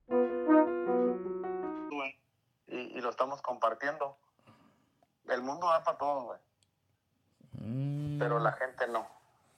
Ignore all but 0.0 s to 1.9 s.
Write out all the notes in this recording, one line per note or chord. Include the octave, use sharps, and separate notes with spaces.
B3 F4
B3
D#4 F4
F4
F#3 B3
F#3
F#3
F#4
D#4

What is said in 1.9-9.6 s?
güey. Y, lo estamos compartiendo. El mundo va para todos, güey. Mm. Pero la gente no.